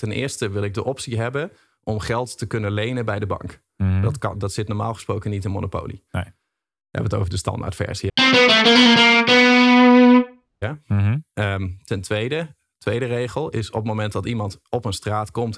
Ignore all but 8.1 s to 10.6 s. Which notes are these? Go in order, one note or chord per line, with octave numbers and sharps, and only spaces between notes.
C4
B3
A3
A#3
B3
A#3
A#3
B3